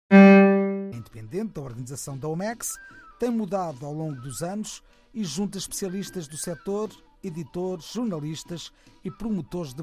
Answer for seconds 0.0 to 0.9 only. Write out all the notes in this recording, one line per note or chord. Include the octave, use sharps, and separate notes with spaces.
G3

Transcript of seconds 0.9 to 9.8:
independente da organização da OMEX, tem mudado ao longo dos anos e junta especialistas do setor, editores, jornalistas e promotores de